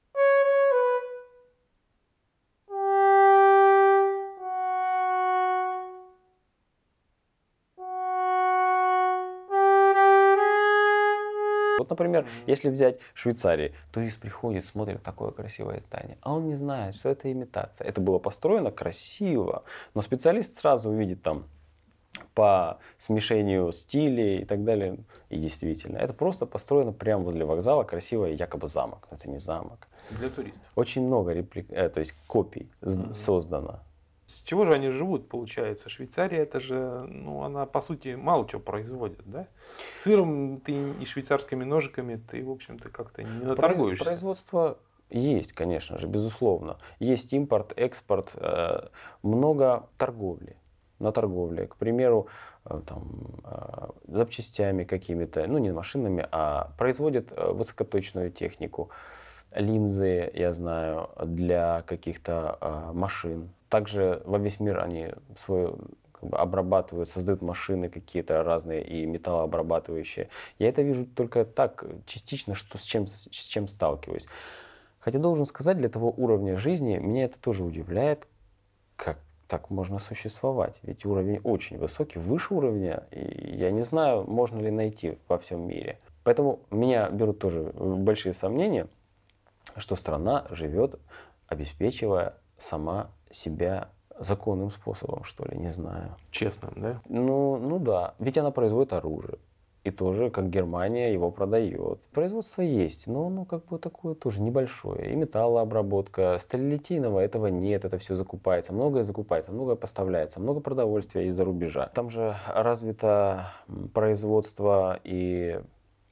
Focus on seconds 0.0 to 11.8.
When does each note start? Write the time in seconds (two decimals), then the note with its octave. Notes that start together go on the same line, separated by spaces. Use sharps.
0.16 C#5
0.44 C#5
0.72 B4
2.70 G4
4.40 F#4
7.80 F#4
9.51 G4
9.94 G4
10.36 G#4
11.20 G#4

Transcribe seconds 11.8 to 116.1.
Вот, например, mm-hmm. если взять Швейцарию, турист приходит, смотрит такое красивое здание, а он не знает, что это имитация. Это было построено красиво, но специалист сразу увидит там по смешению стилей и так далее. И действительно, это просто построено прямо возле вокзала, красивый якобы замок. Но это не замок. Для туристов. Очень много реплик, э, то есть копий mm-hmm. создано. С чего же они живут, получается? Швейцария, это же, ну, она, по сути, мало чего производит, да? Сыром ты и швейцарскими ножиками ты, в общем-то, как-то не наторгуешься. Производство есть, конечно же, безусловно. Есть импорт, экспорт, э, много торговли на торговле. К примеру, э, там, э, запчастями какими-то, ну не машинами, а производят высокоточную технику. Линзы, я знаю, для каких-то машин, также во весь мир они свою как бы, обрабатывают, создают машины какие-то разные и металлообрабатывающие. Я это вижу только так, частично, что с чем, с чем сталкиваюсь. Хотя должен сказать, для того уровня жизни меня это тоже удивляет, как так можно существовать. Ведь уровень очень высокий, выше уровня, и я не знаю, можно ли найти во всем мире. Поэтому меня берут тоже большие сомнения, что страна живет, обеспечивая сама себя законным способом, что ли, не знаю. Честным, да? Ну, ну да. Ведь она производит оружие. И тоже, как Германия его продает. Производство есть, но ну, как бы такое тоже небольшое. И металлообработка. Сталилитийного этого нет, это все закупается. Многое закупается, многое поставляется, много продовольствия из-за рубежа. Там же развито производство и